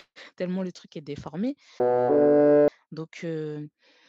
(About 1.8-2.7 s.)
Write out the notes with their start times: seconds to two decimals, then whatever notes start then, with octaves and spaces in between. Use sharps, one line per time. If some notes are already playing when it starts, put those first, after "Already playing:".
Already playing: B2
2.09 D3